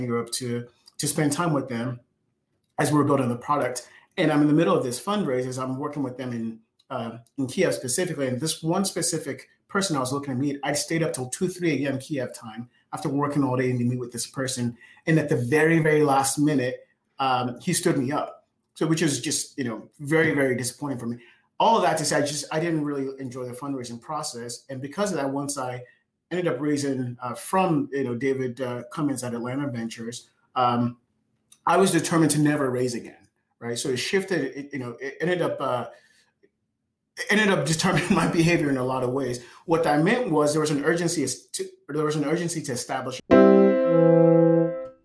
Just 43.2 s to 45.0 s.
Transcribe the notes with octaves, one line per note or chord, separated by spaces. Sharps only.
G3 C4 E4
E3